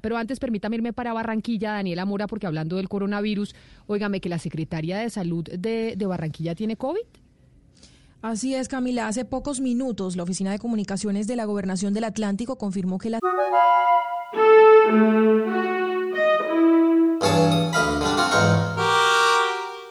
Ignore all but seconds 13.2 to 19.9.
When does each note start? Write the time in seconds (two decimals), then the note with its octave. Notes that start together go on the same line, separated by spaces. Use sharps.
13.22 F#4 D#6
13.37 D5 G#5
13.52 F5 B5
14.36 A4
14.90 A3
15.49 F#4
16.14 D#5
16.47 E4
17.21 E2 G2 G#4 C#5 A5
17.52 D#6
17.73 D2 D#5 F5 B5
18.01 D3 G3 D4
18.17 C4 F4 F#4
18.31 E2 G#2 D#4 F5 C#6
18.77 F#4 G4 A#4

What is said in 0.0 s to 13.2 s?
Pero antes permítame irme para Barranquilla, Daniela Mora, porque hablando del coronavirus, óigame que la Secretaría de Salud de, de Barranquilla tiene COVID. Así es, Camila. Hace pocos minutos, la Oficina de Comunicaciones de la Gobernación del Atlántico confirmó que la